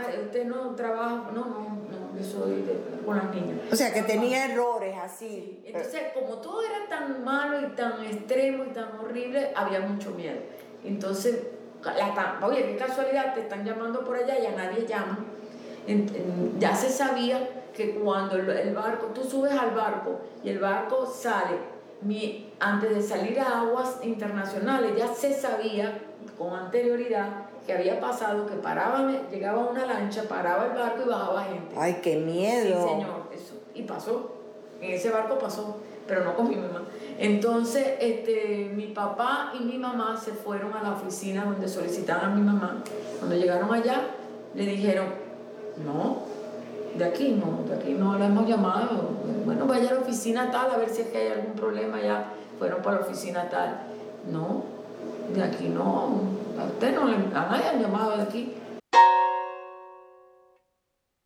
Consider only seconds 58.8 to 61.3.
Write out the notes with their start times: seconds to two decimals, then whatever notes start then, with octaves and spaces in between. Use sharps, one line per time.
58.93 F#4 C5 C#5 A#5